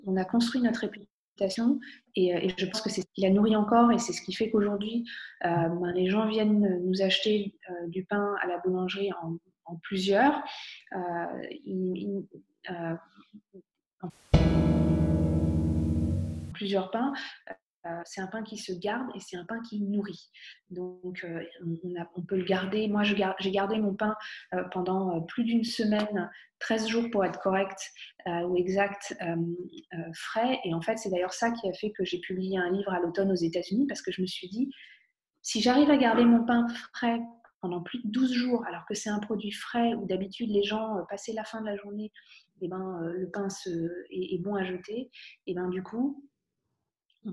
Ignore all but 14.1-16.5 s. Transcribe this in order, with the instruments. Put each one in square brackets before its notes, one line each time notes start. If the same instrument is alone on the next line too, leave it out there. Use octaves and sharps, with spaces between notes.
[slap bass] F#1 D#2 E3